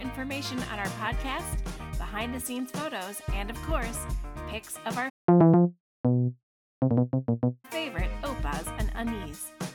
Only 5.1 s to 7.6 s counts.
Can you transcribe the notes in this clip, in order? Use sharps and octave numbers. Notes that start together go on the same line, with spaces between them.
F3
E3
F3
B2
C3
A#2
B2
C3
A#2
B2